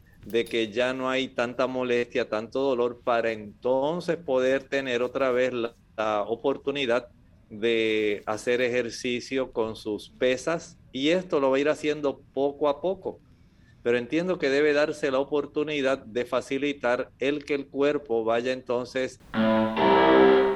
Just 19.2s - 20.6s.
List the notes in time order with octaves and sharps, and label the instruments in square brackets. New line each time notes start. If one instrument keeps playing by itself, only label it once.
[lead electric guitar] A2
[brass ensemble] C2 E4 [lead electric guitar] G4 A#4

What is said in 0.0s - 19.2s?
de que ya no hay tanta molestia, tanto dolor, para entonces poder tener otra vez la, oportunidad de hacer ejercicio con sus pesas y esto lo va a ir haciendo poco a poco. Pero entiendo que debe darse la oportunidad de facilitar el que el cuerpo vaya entonces